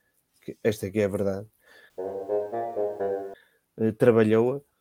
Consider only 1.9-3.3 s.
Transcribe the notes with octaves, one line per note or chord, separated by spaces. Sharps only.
F#2
G2
G#2
A#2
G#2
G2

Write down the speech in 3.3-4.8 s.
uh, trabalhou-a,